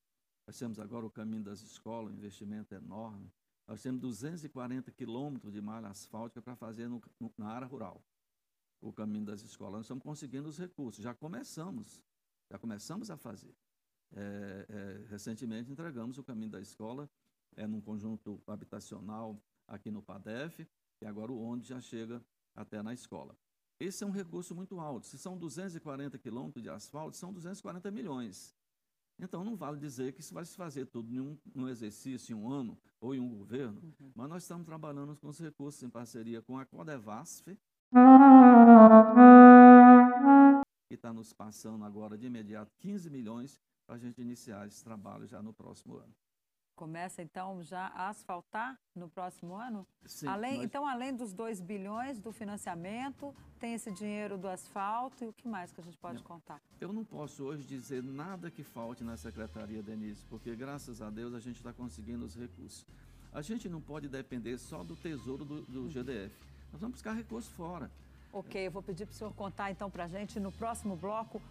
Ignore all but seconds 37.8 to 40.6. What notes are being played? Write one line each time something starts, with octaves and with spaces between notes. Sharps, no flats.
B3
C4
C#4
C4
B3
A#3
A#3
A3
A3
B3
C#4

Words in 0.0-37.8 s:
Nós temos agora o caminho das escolas, um investimento enorme. Nós temos 240 quilômetros de malha asfáltica para fazer no, no, na área rural, o caminho das escolas. Nós estamos conseguindo os recursos, já começamos, já começamos a fazer. É, é, recentemente entregamos o caminho da escola é, num conjunto habitacional aqui no PADEF, e agora o ônibus já chega até na escola. Esse é um recurso muito alto. Se são 240 quilômetros de asfalto, são 240 milhões. Então, não vale dizer que isso vai se fazer tudo em um, num exercício, em um ano ou em um governo, uhum. mas nós estamos trabalhando com os recursos em parceria com a Codevasf,